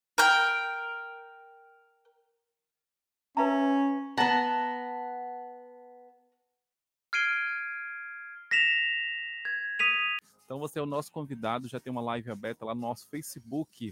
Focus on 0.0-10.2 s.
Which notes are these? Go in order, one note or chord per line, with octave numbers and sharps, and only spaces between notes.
A#4 G5
C#4 B4 E5 A#5
B3 F#5 A5 A#5
F6 G#6 C7 D7 D#7 G7
A#6 B6 E7 F7
G#6
D#6 B6 D#7 F7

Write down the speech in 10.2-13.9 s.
Então você é o nosso convidado, já tem uma live aberta lá no nosso Facebook,